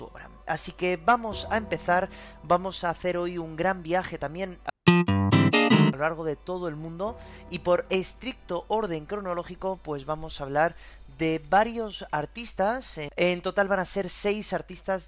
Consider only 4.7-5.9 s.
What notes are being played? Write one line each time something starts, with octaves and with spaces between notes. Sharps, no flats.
F3
G2
G#2 D3 E3 G3 C4
A#3 D4 G#4 D#5 F5
D3 D#3 F#3 G#3 A3 B3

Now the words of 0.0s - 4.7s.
obra. Así que vamos a empezar, vamos a hacer hoy un gran viaje también a